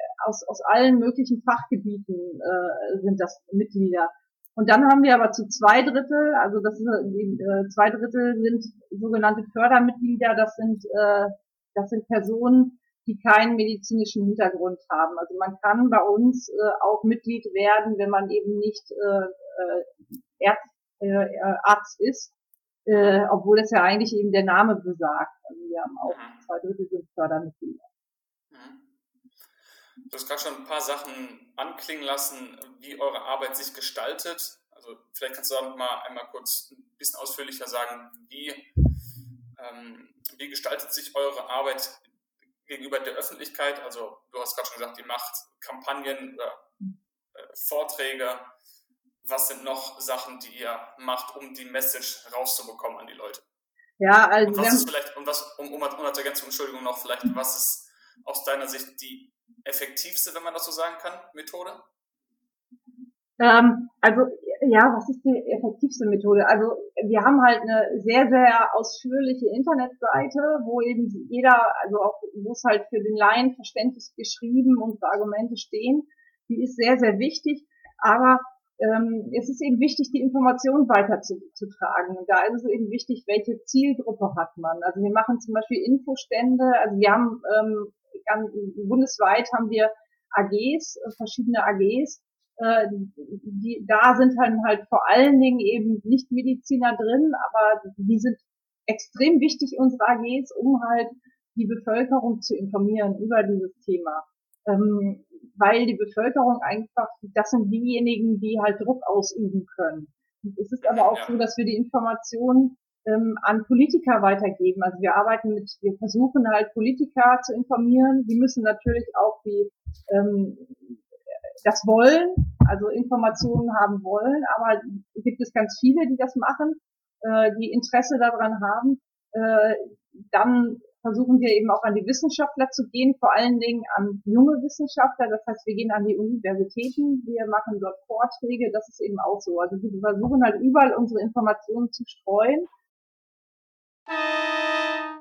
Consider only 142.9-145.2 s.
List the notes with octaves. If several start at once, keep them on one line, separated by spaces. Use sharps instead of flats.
D#4 E4 D#5 A5